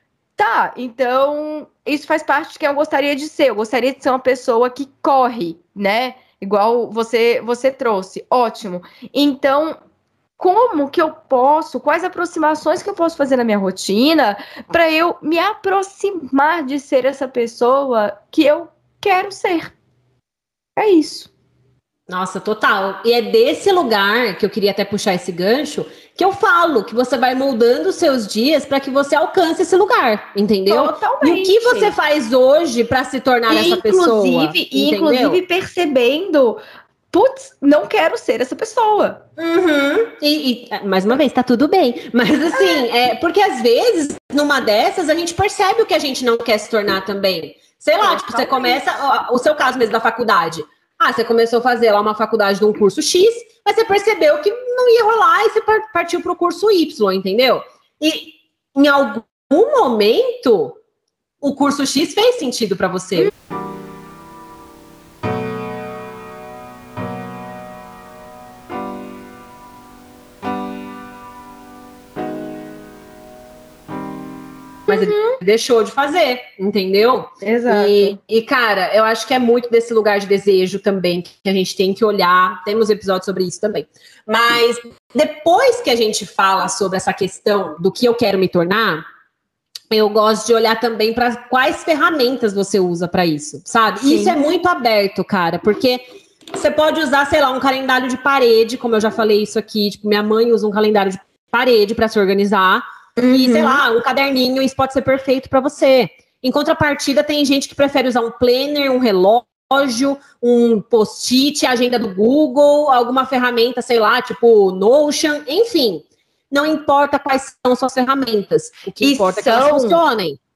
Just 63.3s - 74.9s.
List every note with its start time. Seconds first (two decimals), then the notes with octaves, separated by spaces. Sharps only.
63.50 E3 G3 A#3 D4 F#4
65.23 B2 F#3 A3
66.97 B2 F#3 A#3
68.70 G3 B3 D4 F4
70.42 G3 B3 D4
72.16 D#3 G#3 B3 D#4 F#4
73.88 D#3 G3 C4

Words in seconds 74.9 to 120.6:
mas ele deixou de fazer, entendeu? Exato. E, e, cara, eu acho que é muito desse lugar de desejo também que a gente tem que olhar. Temos episódios sobre isso também. Mas depois que a gente fala sobre essa questão do que eu quero me tornar, eu gosto de olhar também para quais ferramentas você usa para isso, sabe? Sim. Isso é muito aberto, cara, porque você pode usar, sei lá, um calendário de parede, como eu já falei isso aqui, tipo, minha mãe usa um calendário de parede para se organizar, uhum. e sei lá, um caderninho, isso pode ser perfeito para você. Em contrapartida, tem gente que prefere usar um planner, um relógio, um post-it, agenda do Google, alguma ferramenta, sei lá, tipo Notion, enfim não importa quais são suas ferramentas. O que e importa são, é que elas funcionem.